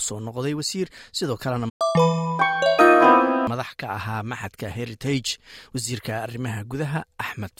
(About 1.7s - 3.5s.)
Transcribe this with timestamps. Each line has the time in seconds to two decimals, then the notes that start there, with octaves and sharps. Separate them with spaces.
1.81 E5 D6
1.95 E3 B4 B5
2.39 G5 C#6
2.62 C#5 E5
2.79 A#3 D#4 F4 E6 D#7
3.00 B3 C4 E4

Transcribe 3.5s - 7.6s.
madax ka ahaa maxadka heritage wasiirka arrimaha gudaha axmed